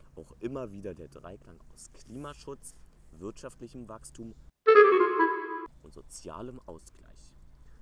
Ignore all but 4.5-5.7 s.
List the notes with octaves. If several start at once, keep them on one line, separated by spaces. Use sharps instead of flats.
A4
G#4
G4
F#4
F4
E4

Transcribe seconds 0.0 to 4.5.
auch immer wieder der Dreiklang aus Klimaschutz, wirtschaftlichem Wachstum